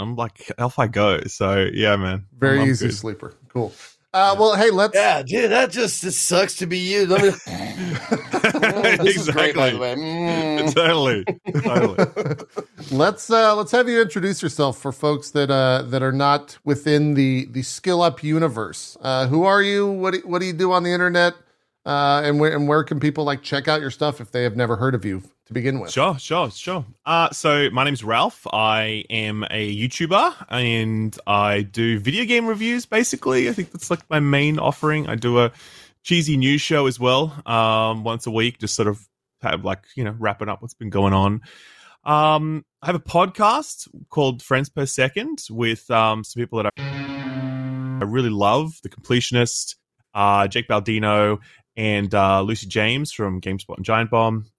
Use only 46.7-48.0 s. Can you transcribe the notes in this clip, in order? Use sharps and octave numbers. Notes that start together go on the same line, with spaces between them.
C#3
C#3
C#3
C3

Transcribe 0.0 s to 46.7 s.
I'm like, off I go. So yeah, man, Very I'm- I'm easy good. sleeper. Cool. Uh, well, hey, let's Yeah, dude, that just it sucks to be you. Let me. this is great, by the way. Mm. totally, totally. let's uh, let's have you introduce yourself for folks that uh, that are not within the the Skill Up universe. Uh, who are you? What do, what do you do on the internet? Uh, and where and where can people like check out your stuff if they have never heard of you to begin with? Sure, sure, sure. Uh, so my name's Ralph. I am a YouTuber and I do video game reviews. Basically, I think that's like my main offering. I do a cheesy news show as well, um, once a week, just sort of have like you know wrapping up what's been going on. Um, I have a podcast called Friends Per Second with um, some people that I